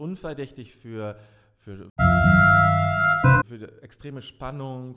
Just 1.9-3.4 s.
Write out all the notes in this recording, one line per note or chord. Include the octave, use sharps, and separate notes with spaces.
C2 F2 E5 F5
G1 D#3 F#3
E1 C3 D4 B4 C5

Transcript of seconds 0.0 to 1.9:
Unverdächtig für, für,